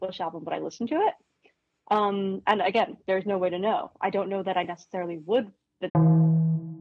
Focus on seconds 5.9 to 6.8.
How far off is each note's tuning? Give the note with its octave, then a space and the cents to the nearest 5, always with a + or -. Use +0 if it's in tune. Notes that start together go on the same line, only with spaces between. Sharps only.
E3 -35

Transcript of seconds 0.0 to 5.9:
Bush album, but I listened to it. Um, and again, there's no way to know. I don't know that I necessarily would. That